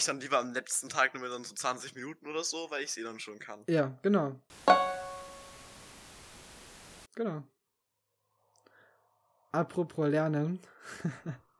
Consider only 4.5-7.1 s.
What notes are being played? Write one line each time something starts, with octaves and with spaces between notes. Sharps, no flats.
C#5 F#5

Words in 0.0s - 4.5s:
ich dann lieber am letzten Tag nur dann so 20 Minuten oder so, weil ich sie dann schon kann. Ja, genau,